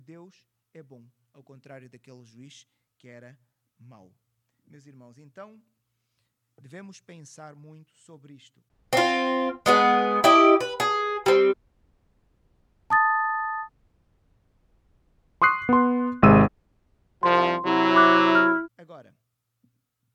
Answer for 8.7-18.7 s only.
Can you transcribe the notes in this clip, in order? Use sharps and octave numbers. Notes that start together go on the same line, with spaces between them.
C4 F4
G#3 B3 G#4
E4 G4 D#5
B4
G#4
G3 C4
A5 D#6 A6
C6 C#6 D#6 F#6 C7
B3 C6
G#1 C3 G#3 E6 D#7
C2 F3 C6
C3 F#3 E4
B5 D6 F#6
F6